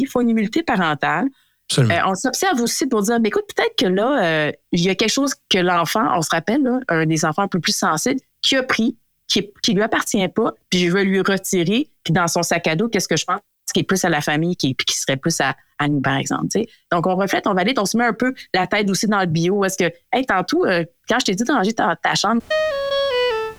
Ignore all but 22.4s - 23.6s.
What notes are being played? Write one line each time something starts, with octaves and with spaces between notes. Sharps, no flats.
D#5
C#5
C#5
B4
A4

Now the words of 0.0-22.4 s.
Il faut une humilité parentale. Euh, on s'observe aussi pour dire, mais écoute, peut-être que là, euh, il y a quelque chose que l'enfant, on se rappelle, un des enfants un peu plus sensibles, qui a pris, qui, qui lui appartient pas, puis je veux lui retirer, puis dans son sac à dos, qu'est-ce que je pense qui est plus à la famille, qui, qui serait plus à, nous, par exemple. Donc, on reflète, on valide, on se met un peu la tête aussi dans le bio. Est-ce que, hey, tantôt, euh, quand je t'ai dit de ranger ta, chambre, il me